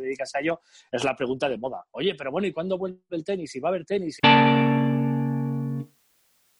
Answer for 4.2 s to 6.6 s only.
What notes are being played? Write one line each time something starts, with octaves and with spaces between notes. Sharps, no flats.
C#3 A#3 D4 A#4 D5 A5